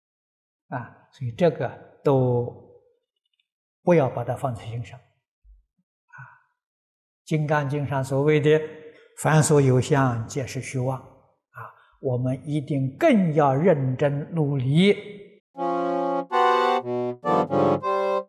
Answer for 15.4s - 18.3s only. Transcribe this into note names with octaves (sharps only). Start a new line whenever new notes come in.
F3 C#4
B3 F#4 G4 C5 F#5 A5
B2
G2 D#3 F3 B3 A4 D5
G#2 D3 F3 G3 C#4
G3 C5